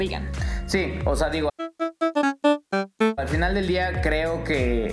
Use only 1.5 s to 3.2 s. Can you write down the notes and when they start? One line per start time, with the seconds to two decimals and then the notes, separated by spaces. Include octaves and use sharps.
1.59 E4
1.80 E4
2.01 E4
2.15 D4
2.23 C#4
2.44 D4
2.73 G3
3.00 A3